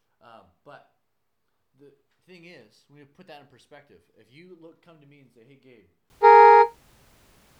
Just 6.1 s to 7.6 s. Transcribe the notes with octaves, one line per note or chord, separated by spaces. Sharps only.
G#4 A#4